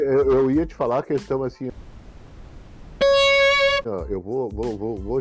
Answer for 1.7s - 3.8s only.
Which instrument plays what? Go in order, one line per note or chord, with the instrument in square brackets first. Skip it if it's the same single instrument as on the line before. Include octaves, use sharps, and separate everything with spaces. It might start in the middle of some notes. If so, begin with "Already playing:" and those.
[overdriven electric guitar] C#5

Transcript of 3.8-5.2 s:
ó, eu vou, vou, vou, vou